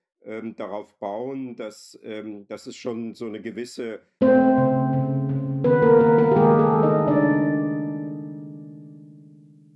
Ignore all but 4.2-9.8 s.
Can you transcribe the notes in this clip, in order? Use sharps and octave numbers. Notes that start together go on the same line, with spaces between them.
A3 C4 C5
C#3
C#3
C#3
D#3 B3 B4
A#3 A#4
D#3 B3 B4
A#3 A#4
G4
D#3 G#3 G#4
A3 A4
D#3
D#4 D#5
C#3 D4 D5